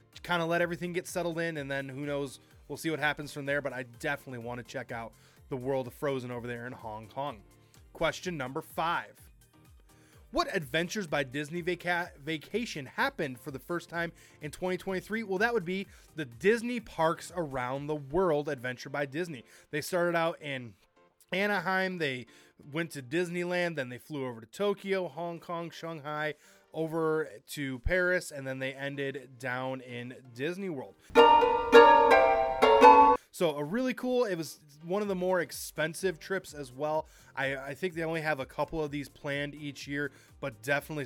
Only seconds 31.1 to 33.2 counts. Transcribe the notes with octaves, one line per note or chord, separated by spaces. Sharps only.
D4 A#4 D#5 A#5
B4
D4 A#4 C#5 A#5
C5 E5 G5
A4 C#5 F5 A#5
C#4 B4 A5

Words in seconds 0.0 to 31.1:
kind of let everything get settled in, and then who knows, we'll see what happens from there. But I definitely want to check out the World of Frozen over there in Hong Kong. Question number five. What adventures by Disney Vaca- Vacation happened for the first time in 2023? Well, that would be the Disney Parks Around the World Adventure by Disney. They started out in Anaheim, they went to Disneyland, then they flew over to Tokyo, Hong Kong, Shanghai, over to Paris, and then they ended down in Disney World.